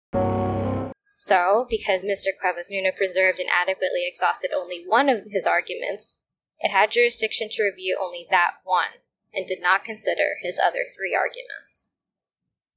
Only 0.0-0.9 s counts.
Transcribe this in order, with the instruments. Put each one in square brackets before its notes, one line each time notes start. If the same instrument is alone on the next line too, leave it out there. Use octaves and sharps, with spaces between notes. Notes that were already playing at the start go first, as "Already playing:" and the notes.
[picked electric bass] C2 G2 A#3 [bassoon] F#3
[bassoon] C4